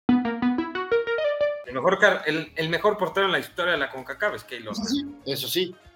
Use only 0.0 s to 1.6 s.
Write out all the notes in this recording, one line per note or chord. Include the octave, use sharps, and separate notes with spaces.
B3
A#3
B3
E4
F#4
A#4
A#4
D#5
D5
D5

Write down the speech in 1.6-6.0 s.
El mejor, el, el, mejor portero en la historia de la CONCACAF es Keylor Eso sí, eso sí.